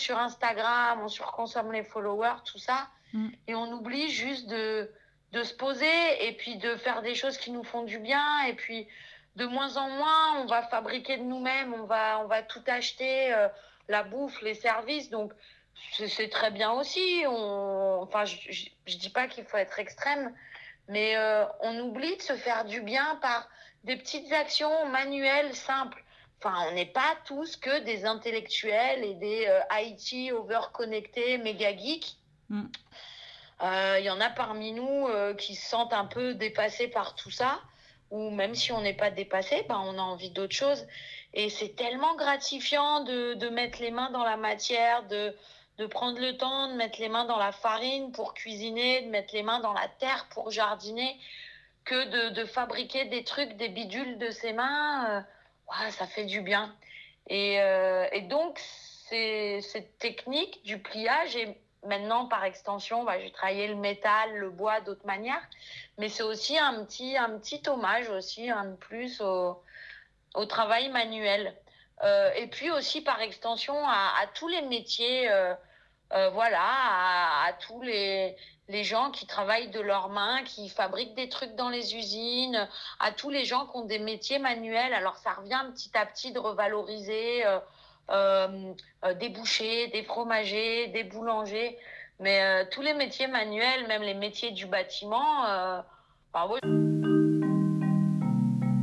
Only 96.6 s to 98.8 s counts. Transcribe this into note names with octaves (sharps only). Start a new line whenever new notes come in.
D#3 A3 D#4 G4
D#3 A3 D#4 G4
D#3 G3 C4
D#3 G3 C4
C3 G3 A#3
C3 G3 A#3